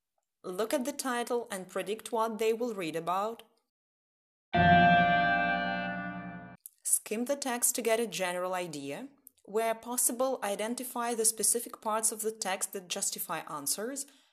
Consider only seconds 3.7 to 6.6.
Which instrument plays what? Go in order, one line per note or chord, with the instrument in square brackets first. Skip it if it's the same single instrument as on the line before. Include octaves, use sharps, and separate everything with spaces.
[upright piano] B1 F2 [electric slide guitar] D4 [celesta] F5 [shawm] G5